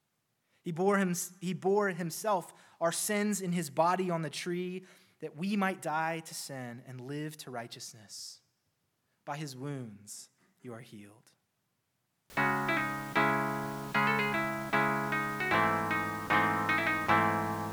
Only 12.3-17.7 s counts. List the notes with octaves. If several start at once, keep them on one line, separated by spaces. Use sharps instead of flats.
C#3 G#3 C#4 F#4
E4
D#4
C#3 G#3 C#4 E4
C#3 G#3 C#4 G#4
A4
G#4
E4
C#3 G#3 C#4 E4
D#4
F#4
G#2 E3 A3 C4 E4
D#4
G#2 E3 A3 C4 D#4
D#4
E4
D#4
G#2 E3 A3 C4 E4